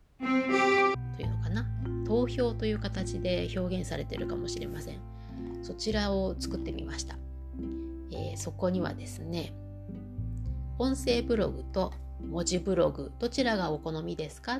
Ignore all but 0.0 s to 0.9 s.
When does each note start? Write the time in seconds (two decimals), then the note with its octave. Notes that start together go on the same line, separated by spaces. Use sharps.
0.22 C4
0.52 G4